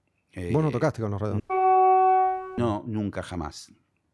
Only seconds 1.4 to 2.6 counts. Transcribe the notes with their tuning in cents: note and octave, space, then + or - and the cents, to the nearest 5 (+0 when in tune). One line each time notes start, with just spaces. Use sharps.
F#4 +25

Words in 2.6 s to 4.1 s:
No, nunca jamás.